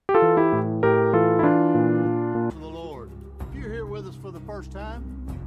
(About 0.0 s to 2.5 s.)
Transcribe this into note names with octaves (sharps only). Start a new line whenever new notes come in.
G4
F4 A4
E3
E4 G4
A2
A2 G4 A#4
E3 F4 A4
E4
E3 D4 F4
A#2
A#2
A#2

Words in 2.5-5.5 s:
of the Lord. If you're here with us for the first time,